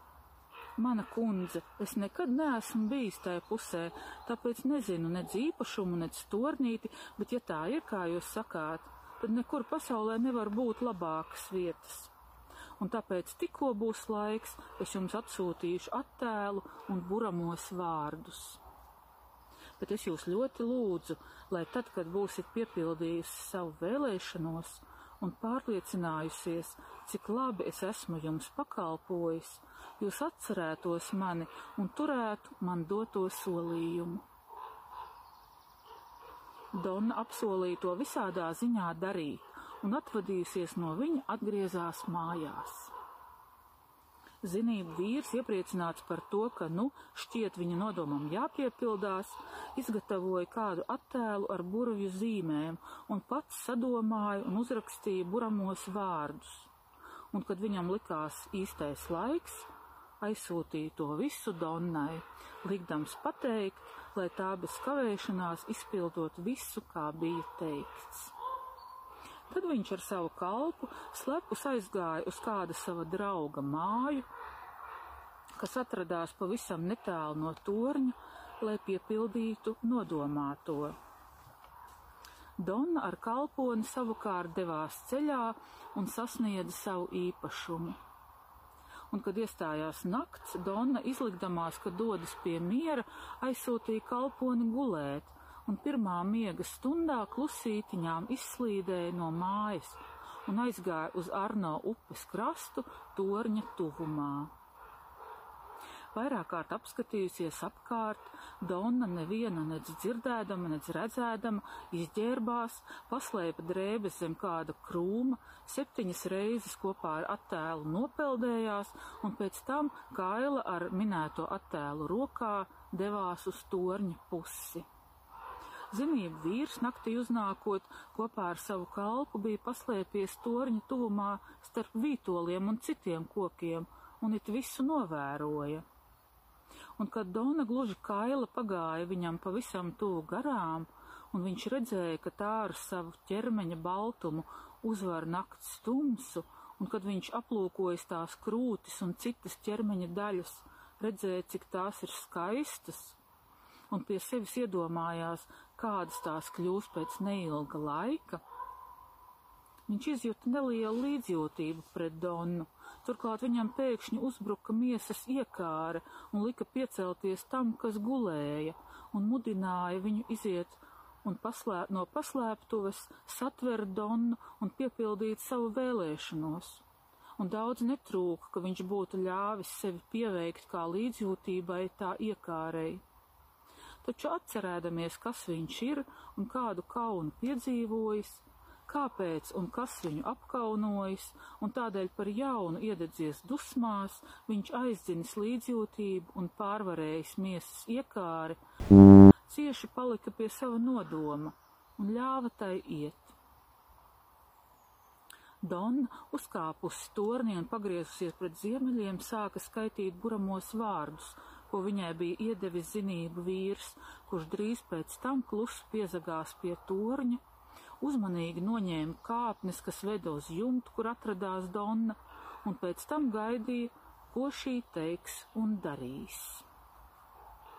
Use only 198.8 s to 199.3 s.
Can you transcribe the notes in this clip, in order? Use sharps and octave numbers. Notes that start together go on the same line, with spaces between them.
G2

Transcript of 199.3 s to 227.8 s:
cieši palika pie sava nodoma un ļāva tai iet. Donna, uzkāpusi torni un pagriezusies pret ziemeļiem, sāka skaitīt buramos vārdus, ko viņai bija iedevis zinību vīrs, kurš drīz pēc tam klusi piezagās pie torņa uzmanīgi noņēma kāpnes, kas veda uz jumtu, kur atradās Donna, un pēc tam gaidīja, ko šī teiks un darīs.